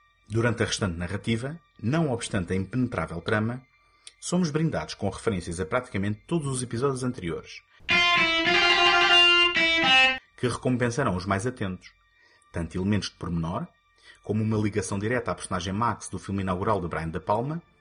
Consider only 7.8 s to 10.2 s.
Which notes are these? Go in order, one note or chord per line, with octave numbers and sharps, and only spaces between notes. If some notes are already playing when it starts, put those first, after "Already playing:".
F4
E4
F4
G4
F4
G4
F4
G4
F4
G4
F4
E4
C4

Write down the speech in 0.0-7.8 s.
Durante a restante narrativa, não obstante a impenetrável trama, somos brindados com referências a praticamente todos os episódios anteriores,